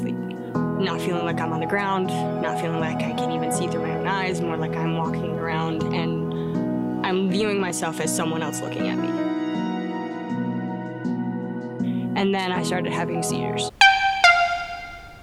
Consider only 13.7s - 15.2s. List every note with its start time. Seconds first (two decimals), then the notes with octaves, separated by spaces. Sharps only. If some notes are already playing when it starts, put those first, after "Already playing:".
13.81 G5
14.24 F5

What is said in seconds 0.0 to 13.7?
sleep. Not feeling like I'm on the ground, not feeling like I can even see through my own eyes, more like I'm walking around and I'm viewing myself as someone else looking at me. And then I started having seizures